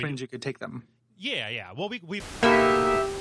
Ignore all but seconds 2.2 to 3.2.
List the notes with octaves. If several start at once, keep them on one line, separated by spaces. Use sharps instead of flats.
B2 A3 A#3 D#4 G4 E5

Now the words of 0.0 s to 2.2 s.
means you could take them. yeah, yeah. Well, we, we